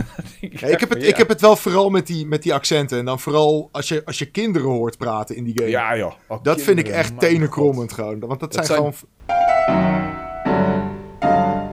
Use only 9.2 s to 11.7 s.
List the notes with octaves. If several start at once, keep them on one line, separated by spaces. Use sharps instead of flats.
F5 G5
F5
E5 F#5
F#2 D#3 F#3
G2 D3 F#3
G2 D3 F#3 D#5 F5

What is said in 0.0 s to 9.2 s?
Denk Ja, ik, heb het, ik heb het wel vooral met die, met die accenten. En dan vooral als je, als je kinderen hoort praten in die game. Ja, joh. Oh, dat vind ik echt tenenkrommend gewoon. Want dat zijn, zijn gewoon